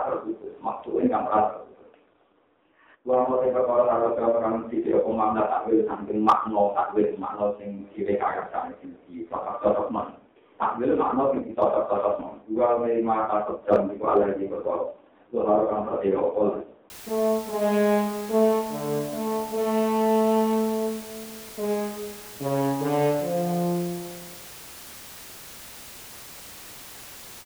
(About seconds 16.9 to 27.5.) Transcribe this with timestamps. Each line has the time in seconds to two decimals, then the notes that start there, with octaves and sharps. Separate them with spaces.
17.07 A3
17.48 G#3
18.30 A3
18.71 D3
19.12 A3
19.53 A3
21.57 G#3
22.40 C#3
22.81 D3
23.22 F3